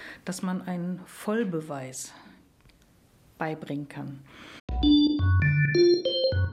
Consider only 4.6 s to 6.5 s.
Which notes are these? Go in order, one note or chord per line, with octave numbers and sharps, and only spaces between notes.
B1
D4
F#2
D3
F4
C5
F#2